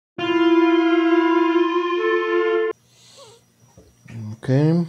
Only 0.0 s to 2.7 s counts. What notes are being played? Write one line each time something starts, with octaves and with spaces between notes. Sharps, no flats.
E4 F4
A4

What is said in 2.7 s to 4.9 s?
Ok,